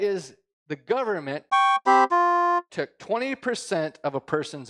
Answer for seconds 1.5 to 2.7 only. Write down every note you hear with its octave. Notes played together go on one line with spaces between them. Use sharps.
G5 C#6
C4 G4 C5 B5
F4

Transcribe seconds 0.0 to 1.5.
is, the government